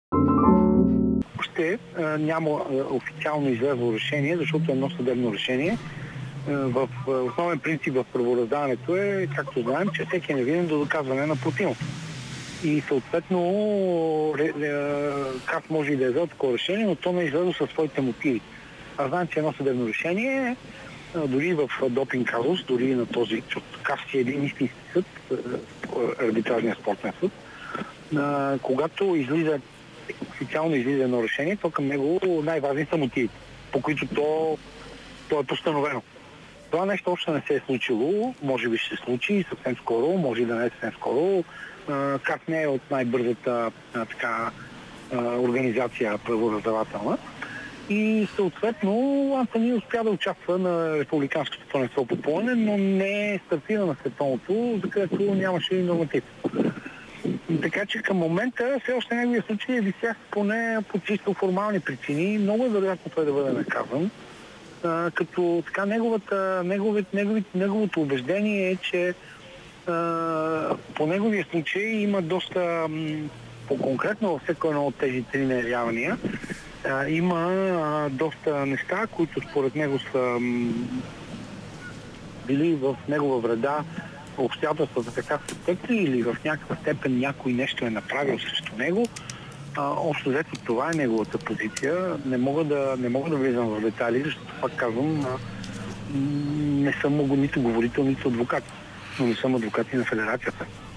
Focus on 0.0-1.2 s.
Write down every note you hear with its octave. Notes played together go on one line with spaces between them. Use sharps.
F#2 D3 A3 C4 C6 E6
C6 E6
D6
D2 D3 F#3 A5 C6
D2 C3 F#3